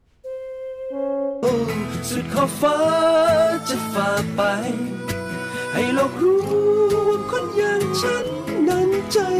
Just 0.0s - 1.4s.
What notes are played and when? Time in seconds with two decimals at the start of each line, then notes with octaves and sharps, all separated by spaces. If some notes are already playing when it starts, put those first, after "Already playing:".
0.24 C5
0.92 C#4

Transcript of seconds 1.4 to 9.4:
สุดขอบฟ้าจะฝ่าไปให้โลกรู้ว่าคนอย่างฉันนั้นใจ